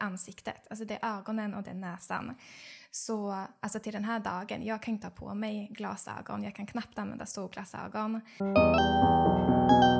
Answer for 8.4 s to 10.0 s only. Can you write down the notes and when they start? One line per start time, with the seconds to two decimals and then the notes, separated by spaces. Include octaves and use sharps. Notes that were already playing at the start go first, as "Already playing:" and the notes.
Already playing: G3
8.56 E2 D#5
8.74 E5
8.78 G3 G5
9.02 E2
9.25 B1
9.48 B2
9.69 B2 G#5
9.82 G5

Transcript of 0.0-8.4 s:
är ansiktet, alltså det är ögonen och det är näsan. Så alltså till den här dagen, jag kan inte ha på mig glasögon, jag kan knappt använda solglasögon